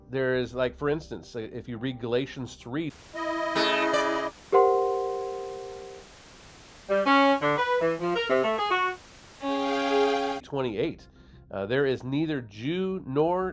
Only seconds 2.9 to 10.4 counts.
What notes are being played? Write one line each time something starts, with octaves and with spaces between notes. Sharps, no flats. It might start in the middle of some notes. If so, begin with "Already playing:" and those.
E4 D#5
C#3 A3
D5
G4 A#4 C5 F#5 C6
G3
C#4
D3
B4
E3
F3
A#4
C3
A3
G#4
F#4
C#4 G#4 F5 G5